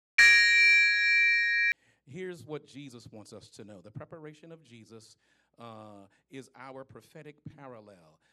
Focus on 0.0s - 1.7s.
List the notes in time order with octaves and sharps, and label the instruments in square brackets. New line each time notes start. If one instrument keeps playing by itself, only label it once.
[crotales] G#6 A#6 D7